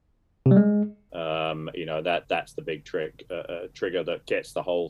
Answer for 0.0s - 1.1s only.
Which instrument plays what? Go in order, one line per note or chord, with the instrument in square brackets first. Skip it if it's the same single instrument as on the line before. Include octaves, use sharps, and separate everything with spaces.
[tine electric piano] C3
G3
G#3